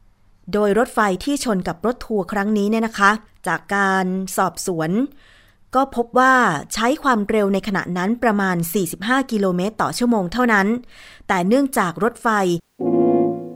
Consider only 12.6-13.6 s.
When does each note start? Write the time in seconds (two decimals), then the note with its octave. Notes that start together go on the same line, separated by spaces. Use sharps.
12.81 A2 E3 A#3 B3 C#4 F4